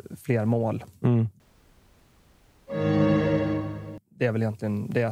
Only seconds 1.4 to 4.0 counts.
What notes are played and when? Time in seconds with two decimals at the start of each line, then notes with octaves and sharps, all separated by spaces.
2.71 D2 G#2 D#3 E3 C#5